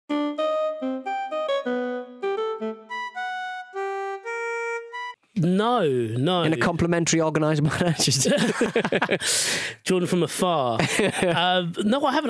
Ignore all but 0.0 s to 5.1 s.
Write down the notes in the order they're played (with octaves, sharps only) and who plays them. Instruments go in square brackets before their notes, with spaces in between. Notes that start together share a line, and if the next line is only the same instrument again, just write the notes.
[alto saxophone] D4
D#5
C4
G5
D#5
C#5
B3
G4
A4
A3
[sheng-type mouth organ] B5
F#5
G4
A#4
B5